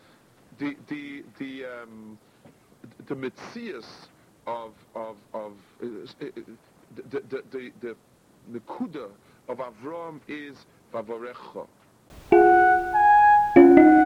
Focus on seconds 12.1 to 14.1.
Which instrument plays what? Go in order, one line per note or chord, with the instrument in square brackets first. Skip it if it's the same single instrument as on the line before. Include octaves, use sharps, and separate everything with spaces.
[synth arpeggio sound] F4 G#4 [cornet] F#5
[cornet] G#5
[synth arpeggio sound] C#4 F4 [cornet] F#5
[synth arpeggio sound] D#4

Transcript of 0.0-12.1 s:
The the the um, the mitzias of of of uh, uh, the the the the, the kuda of Avram is vavarecha.